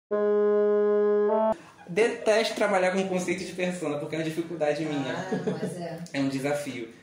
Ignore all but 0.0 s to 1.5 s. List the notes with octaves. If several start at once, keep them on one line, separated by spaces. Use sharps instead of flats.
G#3
A3